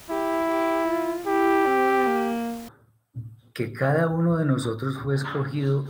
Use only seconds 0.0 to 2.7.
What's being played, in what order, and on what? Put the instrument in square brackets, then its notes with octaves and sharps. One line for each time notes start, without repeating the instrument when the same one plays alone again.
[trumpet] E4 [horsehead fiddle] G4
[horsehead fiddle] G4
F4
[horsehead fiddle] E4 [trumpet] G4
[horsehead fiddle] C4
A#3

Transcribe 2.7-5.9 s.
que cada uno de nosotros fue escogido